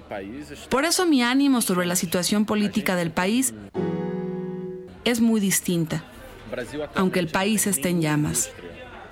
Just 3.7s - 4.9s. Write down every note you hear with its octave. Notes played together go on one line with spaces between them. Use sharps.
E3 F#3 B3 F#4 G#4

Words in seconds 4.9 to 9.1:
es muy distinta, aunque el país esté en llamas.